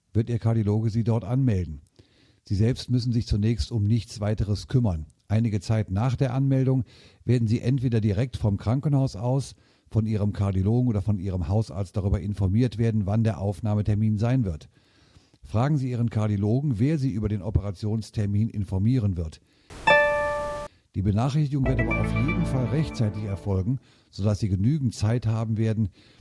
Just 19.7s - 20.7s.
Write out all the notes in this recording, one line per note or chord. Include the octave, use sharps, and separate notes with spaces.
D5 A5